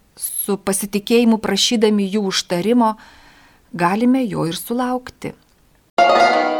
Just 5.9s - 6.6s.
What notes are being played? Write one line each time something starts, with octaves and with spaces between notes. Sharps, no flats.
F#3 F5
D#5
B3 F5
D#3